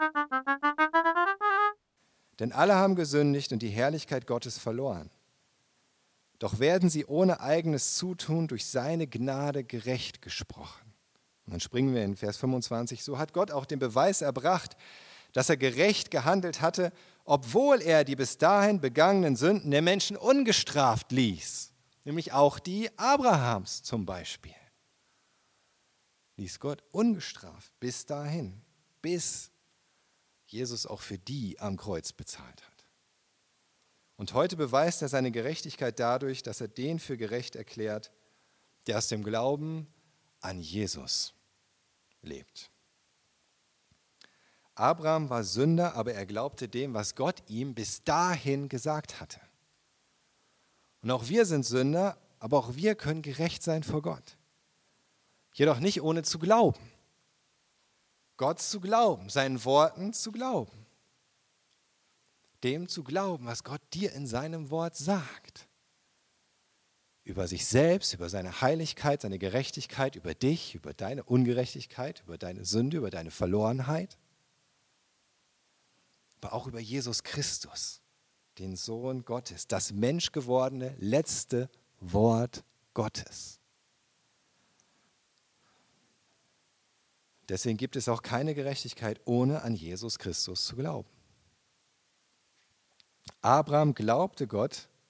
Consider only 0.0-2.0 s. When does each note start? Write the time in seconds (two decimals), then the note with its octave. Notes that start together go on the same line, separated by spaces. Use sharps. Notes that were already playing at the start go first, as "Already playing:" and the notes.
0.01 D#4
0.16 D4
0.32 C4
0.48 C#4
0.64 D4
0.79 D#4
0.94 E4
1.05 E4
1.16 F4
1.26 G4
1.42 G#4
1.50 G4
1.58 G#4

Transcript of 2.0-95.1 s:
Denn alle haben gesündigt und die Herrlichkeit Gottes verloren. Doch werden sie ohne eigenes Zutun durch seine Gnade gerecht gesprochen. Und dann springen wir in Vers 25. So hat Gott auch den Beweis erbracht, dass er gerecht gehandelt hatte, obwohl er die bis dahin begangenen Sünden der Menschen ungestraft ließ. Nämlich auch die Abrahams zum Beispiel ließ Gott ungestraft bis dahin, bis Jesus auch für die am Kreuz bezahlt hat. Und heute beweist er seine Gerechtigkeit dadurch, dass er den für gerecht erklärt, der aus dem Glauben an Jesus lebt. Abraham war Sünder, aber er glaubte dem, was Gott ihm bis dahin gesagt hatte. Und auch wir sind Sünder, aber auch wir können gerecht sein vor Gott. Jedoch nicht ohne zu glauben. Gott zu glauben, seinen Worten zu glauben. Dem zu glauben, was Gott dir in seinem Wort sagt. Über sich selbst, über seine Heiligkeit, seine Gerechtigkeit, über dich, über deine Ungerechtigkeit, über deine Sünde, über deine Verlorenheit. Aber auch über Jesus Christus, den Sohn Gottes, das menschgewordene letzte Wort Gottes. Deswegen gibt es auch keine Gerechtigkeit, ohne an Jesus Christus zu glauben. Abraham glaubte Gott,